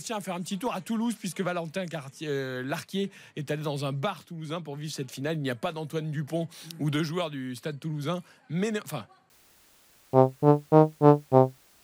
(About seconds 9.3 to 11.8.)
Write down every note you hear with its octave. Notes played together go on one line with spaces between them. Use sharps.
C3
D3
D#3
D3
C3